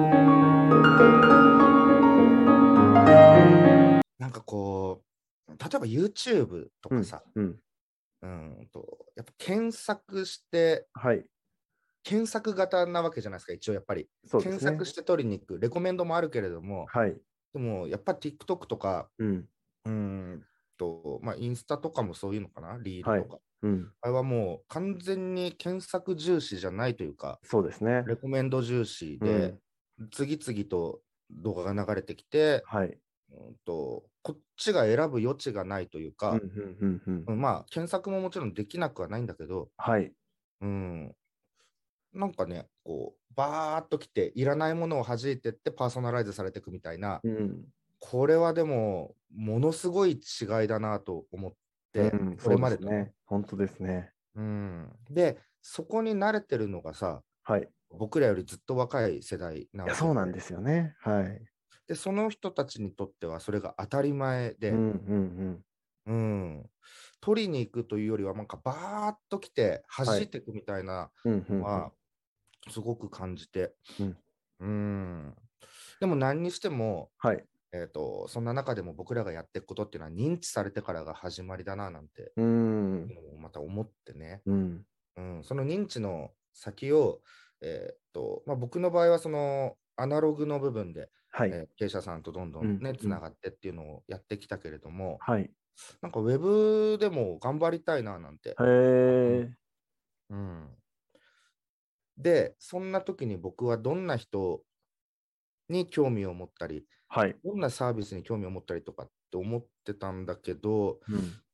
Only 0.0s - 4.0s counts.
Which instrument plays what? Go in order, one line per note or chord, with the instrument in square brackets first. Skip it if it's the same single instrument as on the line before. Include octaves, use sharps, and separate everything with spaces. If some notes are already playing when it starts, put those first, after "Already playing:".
Already playing: [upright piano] D#3
C#4
C#6
D#3
A#3 D#6
F6
A#3 D#6
D#6
F6
C#4 D#6
C#4 C#6
C#4
A#5
A#3
C#4 D#6
G#2 D#6
F5
D#3 D#5
F3
C#4